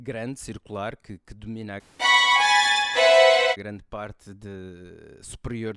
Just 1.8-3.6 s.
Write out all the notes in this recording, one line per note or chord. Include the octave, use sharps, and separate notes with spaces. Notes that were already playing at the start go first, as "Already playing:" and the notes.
F#5 B5 C#6
G#5 A6
B4 C5 E5 F#5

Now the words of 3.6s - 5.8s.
grande parte de, superior